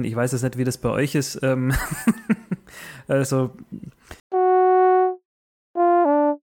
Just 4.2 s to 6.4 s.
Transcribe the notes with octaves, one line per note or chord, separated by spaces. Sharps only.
F#4
F4
D4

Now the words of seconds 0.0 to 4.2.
Ich weiß jetzt nicht, wie das bei euch ist. Ähm also